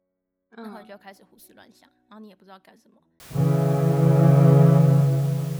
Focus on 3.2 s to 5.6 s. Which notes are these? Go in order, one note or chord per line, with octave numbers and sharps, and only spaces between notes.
C#3 E3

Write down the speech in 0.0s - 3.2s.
然后就开始胡思乱想，嗯、然后你也不知道干什么，